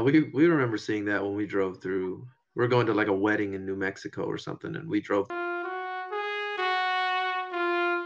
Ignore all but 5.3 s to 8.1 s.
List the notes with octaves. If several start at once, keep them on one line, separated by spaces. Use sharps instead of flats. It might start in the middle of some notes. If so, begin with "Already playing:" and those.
Already playing: F4
F#4
G#4
F#4
F4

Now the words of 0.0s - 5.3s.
We we remember seeing that when we drove through. We are going to like a wedding in New Mexico or something, and we drove